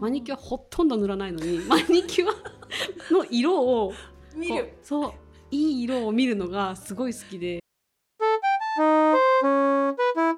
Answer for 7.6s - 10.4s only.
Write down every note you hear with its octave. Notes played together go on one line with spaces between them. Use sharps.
A4
G5
A5
D#4
C5
C#4
B4
E4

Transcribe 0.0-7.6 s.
マニキュアほとんど塗らないのに マニキュアの色を見る、そういい色を見るのがすごい好きで。